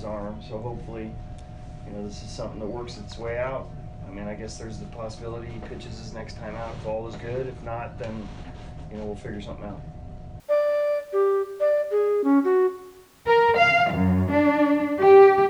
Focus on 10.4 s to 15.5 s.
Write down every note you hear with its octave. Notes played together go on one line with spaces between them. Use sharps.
D5
G4
D5
G#4
C#4
F#4
A#4
F5
F#2
D4
G4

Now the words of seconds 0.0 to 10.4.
arm. So hopefully, you know, this is something that works its way out. I mean, I guess there's the possibility he pitches his next time out if all is good. If not, then, you know, we'll figure something out.